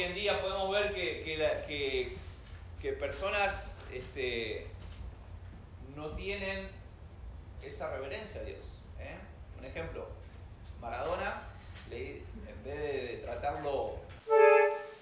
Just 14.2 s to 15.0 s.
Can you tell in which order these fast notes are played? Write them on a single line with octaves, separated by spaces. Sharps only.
A4 D5 G#4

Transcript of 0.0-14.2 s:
en día podemos ver que, que- que personas este, no tienen esa reverencia a Dios. ¿eh? Un ejemplo, Maradona, en vez de tratarlo